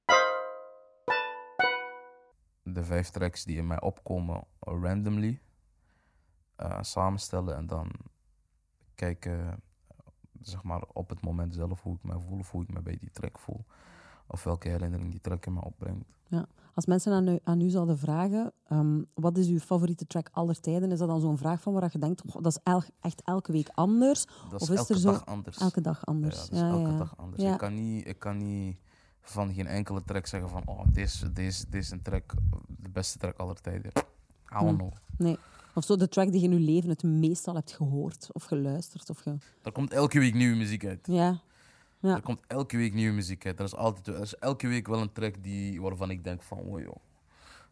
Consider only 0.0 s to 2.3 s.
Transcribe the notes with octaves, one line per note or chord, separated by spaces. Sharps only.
C5 D#5 F5 B5
B4 A5
B4 F#5